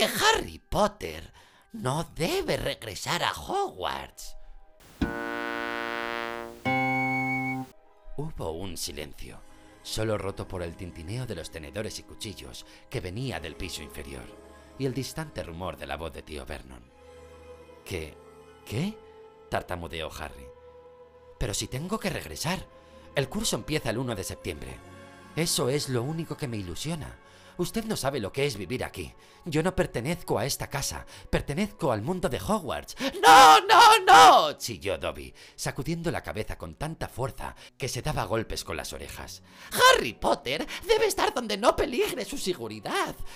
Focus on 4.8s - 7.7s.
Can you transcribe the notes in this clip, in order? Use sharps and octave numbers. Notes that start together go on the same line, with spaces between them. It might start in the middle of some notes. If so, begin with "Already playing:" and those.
A#2 D4 F#6
C3 C#7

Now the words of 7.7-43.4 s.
Hubo un silencio solo roto por el tintineo de los tenedores y cuchillos que venía del piso inferior y el distante rumor de la voz de tío Vernon. ¿Qué? ¿Qué? tartamudeó Harry. Pero si tengo que regresar. El curso empieza el 1 de septiembre. Eso es lo único que me ilusiona. Usted no sabe lo que es vivir aquí. Yo no pertenezco a esta casa, pertenezco al mundo de Hogwarts. ¡No, no, no! chilló Dobby, sacudiendo la cabeza con tanta fuerza que se daba golpes con las orejas. Harry Potter debe estar donde no peligre su seguridad.